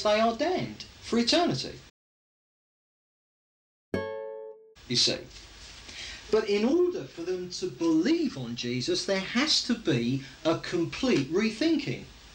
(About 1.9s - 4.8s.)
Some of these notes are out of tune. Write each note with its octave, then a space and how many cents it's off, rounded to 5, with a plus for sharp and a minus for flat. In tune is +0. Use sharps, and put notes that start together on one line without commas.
A4 +0 C#5 -20